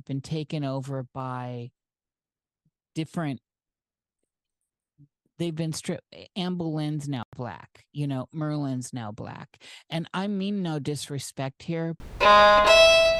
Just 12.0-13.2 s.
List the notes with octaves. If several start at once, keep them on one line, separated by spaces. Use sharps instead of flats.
G#3
E5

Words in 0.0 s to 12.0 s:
been taken over by different they've been stripped Anne Boleyn's now black you know merlin's now black. And i mean no disrespect here